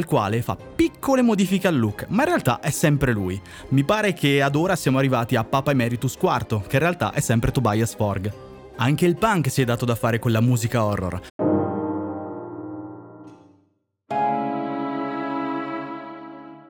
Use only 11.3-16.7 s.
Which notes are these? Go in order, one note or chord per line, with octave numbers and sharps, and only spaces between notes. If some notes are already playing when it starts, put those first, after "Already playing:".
G2 A#2 D#3 F3 G#3 D#4
D2 C#3 G#3 C#4 E4 E5 F5 G#5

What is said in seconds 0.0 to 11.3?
quale fa piccole modifiche al look, ma in realtà è sempre lui. Mi pare che ad ora siamo arrivati a Papa Emeritus IV, che in realtà è sempre Tobias Forg. Anche il punk si è dato da fare con la musica horror,